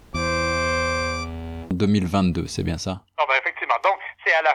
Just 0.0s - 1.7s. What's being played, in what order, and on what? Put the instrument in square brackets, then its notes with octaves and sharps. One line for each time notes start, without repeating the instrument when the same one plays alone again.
[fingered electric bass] E2 [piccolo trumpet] C5 [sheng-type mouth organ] D6